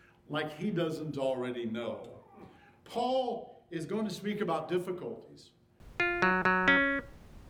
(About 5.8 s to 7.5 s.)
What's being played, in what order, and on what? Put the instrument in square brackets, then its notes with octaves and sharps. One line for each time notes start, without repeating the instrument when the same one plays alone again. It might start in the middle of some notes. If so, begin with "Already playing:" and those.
[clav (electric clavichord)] F4
F#3
F#3
C#4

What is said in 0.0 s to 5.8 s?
like He doesn't already know. Paul is going to speak about difficulties.